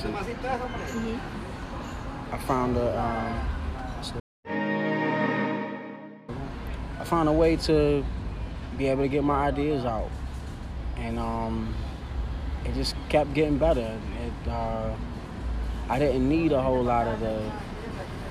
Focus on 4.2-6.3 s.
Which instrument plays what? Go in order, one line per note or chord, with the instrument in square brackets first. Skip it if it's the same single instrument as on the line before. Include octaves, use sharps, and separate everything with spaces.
[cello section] B2 D#3 G#3 C#4 D#4 A#4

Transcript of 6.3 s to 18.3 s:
I found a way to be able to get my ideas out, and um, it just kept getting better. It, uh, I didn't need a whole lot of the,